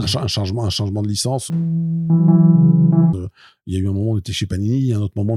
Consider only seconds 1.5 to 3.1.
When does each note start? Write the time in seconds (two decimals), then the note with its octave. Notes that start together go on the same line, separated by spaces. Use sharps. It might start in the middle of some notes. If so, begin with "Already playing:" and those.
Already playing: E3
2.10 E3
2.19 F#3
2.28 E3
2.55 C#3
2.92 E3